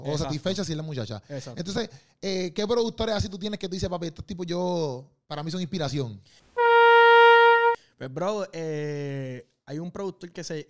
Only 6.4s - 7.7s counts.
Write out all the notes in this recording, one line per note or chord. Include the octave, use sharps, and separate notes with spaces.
A#4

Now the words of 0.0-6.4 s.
O satisfecha si es la muchacha. Exacto. Entonces, eh, ¿qué productores así tú tienes que tú dices, papi, estos tipos yo, para mí son inspiración?